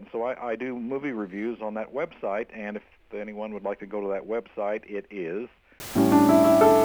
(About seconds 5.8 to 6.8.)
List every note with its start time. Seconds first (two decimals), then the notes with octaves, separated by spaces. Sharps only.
5.95 A2 G3 C#4
6.12 D4
6.29 E4
6.44 E4
6.61 A4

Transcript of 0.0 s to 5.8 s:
And so I, I do movie reviews on that website. And if anyone would like to go to that website, it is